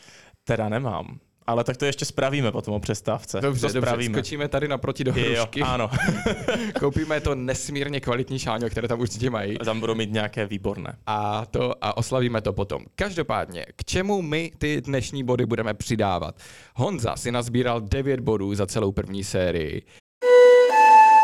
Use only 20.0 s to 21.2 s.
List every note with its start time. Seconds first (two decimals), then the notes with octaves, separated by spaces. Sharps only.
20.24 B4
20.72 A5